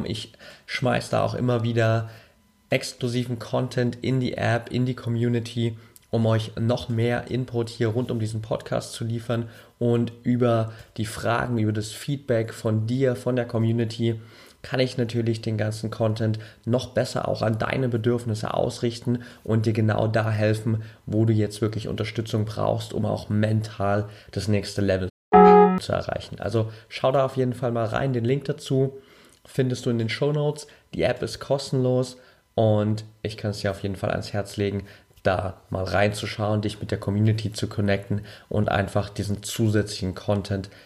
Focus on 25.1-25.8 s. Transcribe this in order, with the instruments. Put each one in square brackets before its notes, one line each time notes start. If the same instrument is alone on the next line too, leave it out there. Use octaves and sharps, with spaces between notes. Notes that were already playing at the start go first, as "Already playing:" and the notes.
[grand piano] F#3 [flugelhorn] G#4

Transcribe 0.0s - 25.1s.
Ich schmeiß da auch immer wieder exklusiven Content in die App, in die Community, um euch noch mehr Input hier rund um diesen Podcast zu liefern und über die Fragen, über das Feedback von dir, von der Community kann ich natürlich den ganzen Content noch besser auch an deine Bedürfnisse ausrichten und dir genau da helfen, wo du jetzt wirklich Unterstützung brauchst, um auch mental das nächste Level